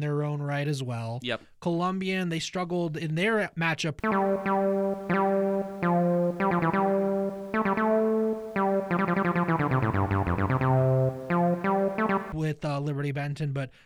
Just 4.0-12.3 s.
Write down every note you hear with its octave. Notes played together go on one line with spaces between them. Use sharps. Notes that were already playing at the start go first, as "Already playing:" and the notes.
A3
G3
G3
F3
G3
F3
G3
F3
E3
G3
A3
G3
A3
G3
F3
G3
F3
G3
F3
F3
E3
D3
C3
A2
G2
G2
F2
G2
C3
C3
F3
G3
A3
G3